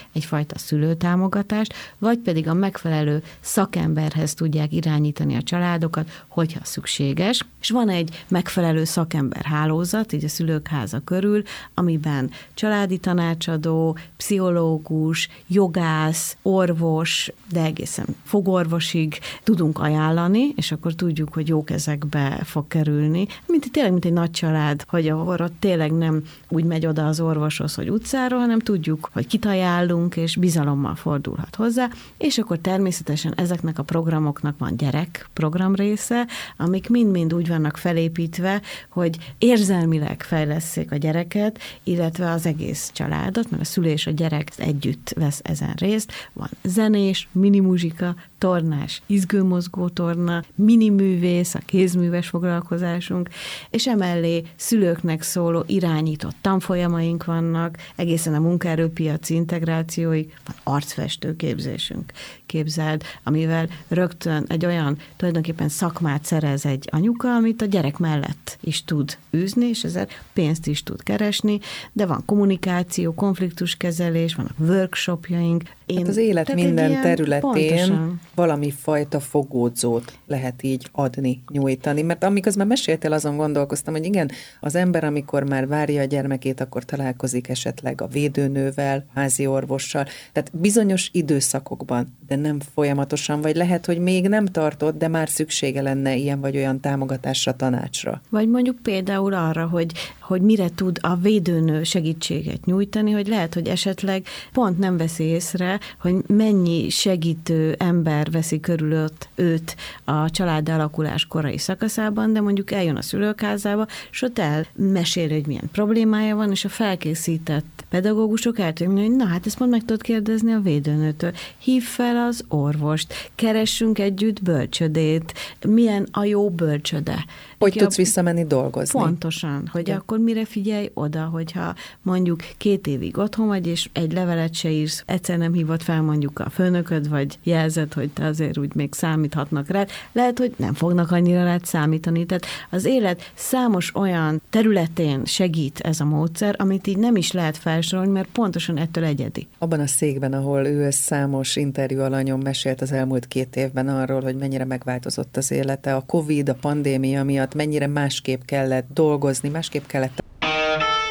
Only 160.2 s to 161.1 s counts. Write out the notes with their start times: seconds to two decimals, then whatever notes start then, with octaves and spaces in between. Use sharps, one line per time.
160.44 D#3
160.82 A4